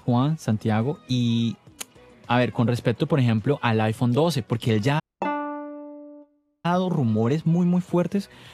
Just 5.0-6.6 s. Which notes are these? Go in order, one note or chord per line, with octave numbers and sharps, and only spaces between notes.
D4 A5